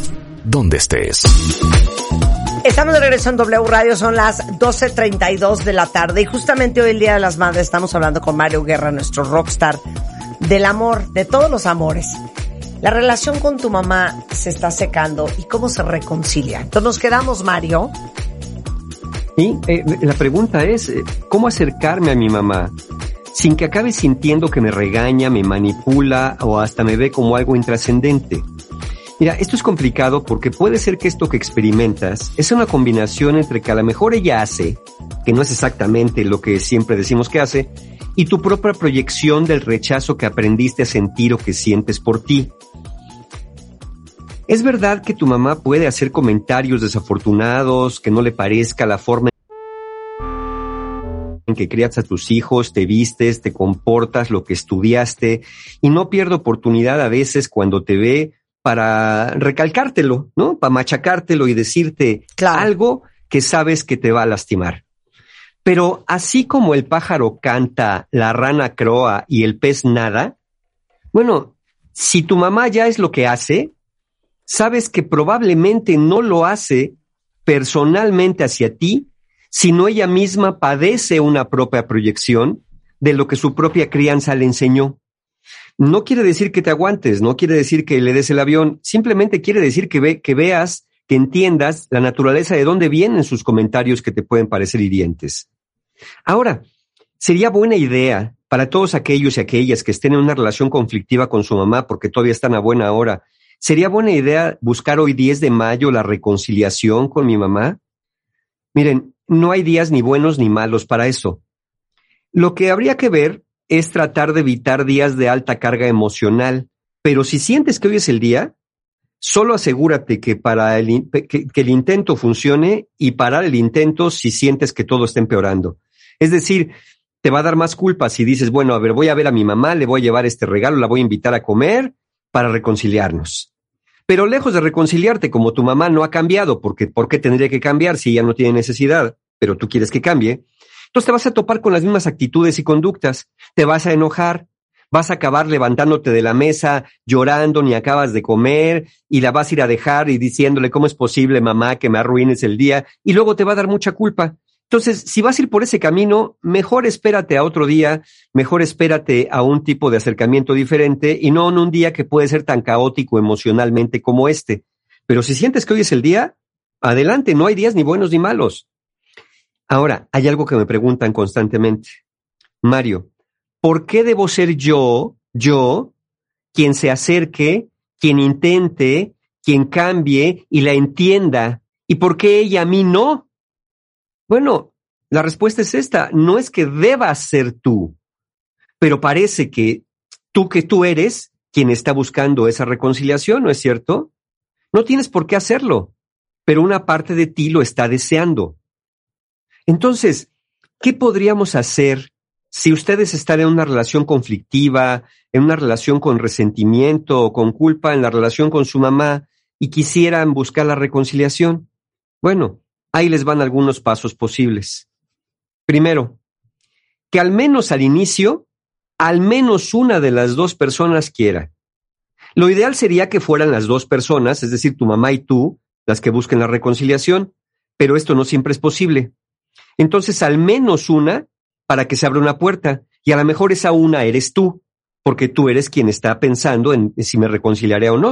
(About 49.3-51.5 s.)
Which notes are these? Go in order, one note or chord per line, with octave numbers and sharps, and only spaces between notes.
A4
D#1 C4 D6
E2